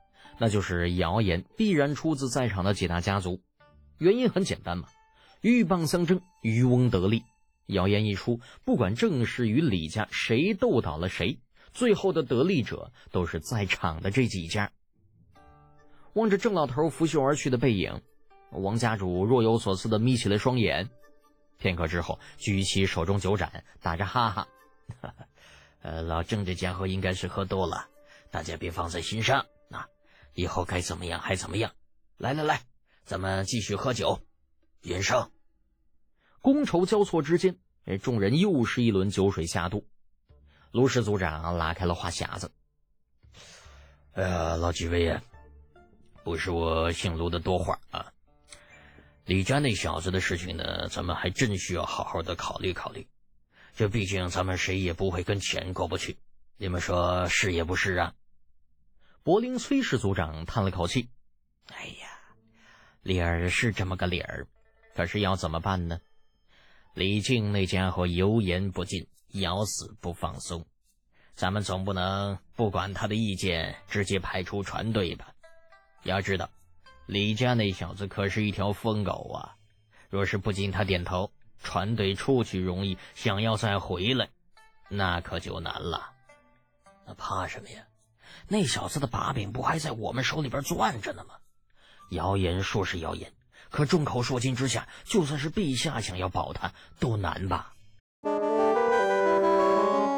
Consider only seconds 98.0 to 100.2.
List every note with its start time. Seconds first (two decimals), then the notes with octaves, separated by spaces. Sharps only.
98.24 G#3 D4
98.41 D4
98.50 A3
98.58 G4
98.75 A#3 B4
98.92 G5
99.00 G3
99.09 B4
99.25 E4
99.42 E4
99.59 C#5
99.76 G#3
99.93 C#4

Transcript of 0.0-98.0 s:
那就是谣言必然出自在场的几大家族，原因很简单嘛，鹬蚌相争，渔翁得利，谣言一出，不管郑氏与李家谁斗倒了谁。最后的得利者都是在场的这几家。望着郑老头拂袖而去的背影，王家主若有所思的眯起了双眼。片刻之后，举起手中酒盏，打着哈哈：“哈 哈呃，老郑这家伙应该是喝多了，大家别放在心上。啊以后该怎么样还怎么样。来来来，咱们继续喝酒，云生。”觥筹交错之间，众人又是一轮酒水下肚。卢氏族长拉开了话匣子：“哎呀，老几位呀，不是我姓卢的多话啊。李家那小子的事情呢，咱们还真需要好好的考虑考虑。这毕竟咱们谁也不会跟钱过不去，你们说是也不是啊？”柏林崔氏族长叹了口气：“哎呀，理儿是这么个理儿，可是要怎么办呢？李靖那家伙油盐不进。”咬死不放松，咱们总不能不管他的意见，直接派出船队吧？要知道，李家那小子可是一条疯狗啊！若是不经他点头，船队出去容易，想要再回来，那可就难了。那怕什么呀？那小子的把柄不还在我们手里边攥着呢吗？谣言说是谣言，可众口铄金之下，就算是陛下想要保他，都难吧？